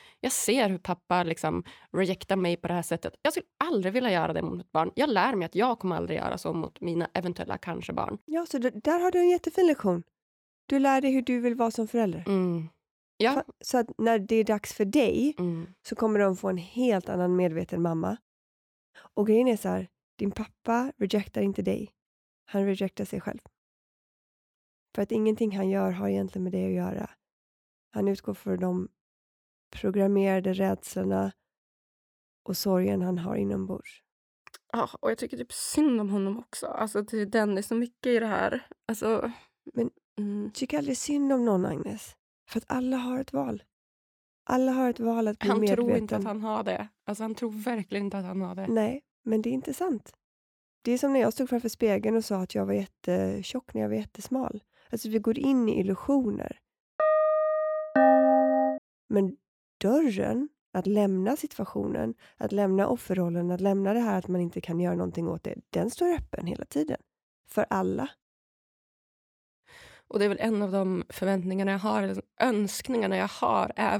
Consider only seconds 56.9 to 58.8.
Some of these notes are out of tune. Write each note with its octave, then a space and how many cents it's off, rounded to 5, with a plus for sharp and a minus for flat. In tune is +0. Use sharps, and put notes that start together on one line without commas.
D#5 +0 D#6 -30
C4 +30 D#5 +0